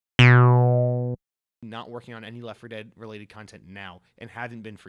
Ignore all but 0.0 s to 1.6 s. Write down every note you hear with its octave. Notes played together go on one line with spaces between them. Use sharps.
B2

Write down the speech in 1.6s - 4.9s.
not working on any Left 4 Dead related content now and haven't been for